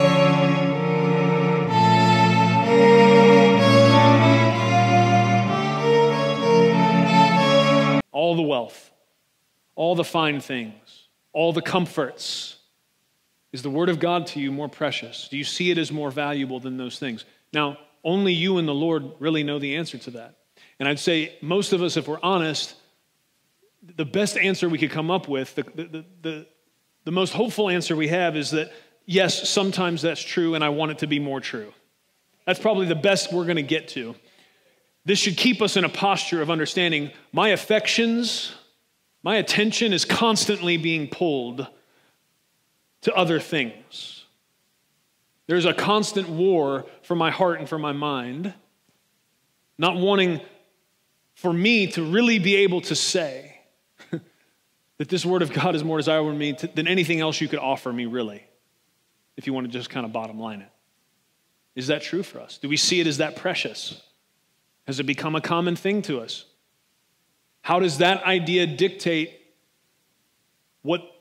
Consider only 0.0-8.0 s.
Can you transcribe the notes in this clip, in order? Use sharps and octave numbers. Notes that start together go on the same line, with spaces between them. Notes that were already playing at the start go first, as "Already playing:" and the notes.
Already playing: D3 F3 C#4 C#5
D3 F3 C#4 A#4
A#2 F3 A3 C#4 A4
C#3 G3 A#3 C#4 A#4
A#2 A3 C#4 C#5
D4
E4
A#2 G3 C#4 F4
D3 A3 C#4 G4
A#4
C#5
C#3 F3 A3 A#4
A4
A4
D3 A3 C#4 C#5